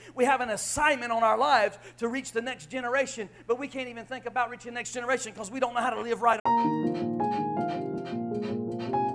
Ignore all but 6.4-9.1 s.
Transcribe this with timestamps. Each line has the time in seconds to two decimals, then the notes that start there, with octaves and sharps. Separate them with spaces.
6.45 A#3 A#5
6.64 D#3
6.83 F3
7.01 A#2
7.20 G#3 G#5
7.38 D#3
7.57 F3 F5
7.75 C3
7.93 F3
8.12 A#2
8.31 G#3
8.49 A#2
8.68 F3
8.86 C3
8.93 G#5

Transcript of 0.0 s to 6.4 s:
We have an assignment on our lives to reach the next generation, but we can't even think about reaching the next generation because we don't know how to live right